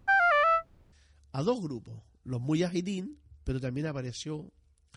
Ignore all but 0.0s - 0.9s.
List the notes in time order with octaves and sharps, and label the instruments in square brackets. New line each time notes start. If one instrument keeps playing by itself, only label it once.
[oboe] G5
F5
D5
E5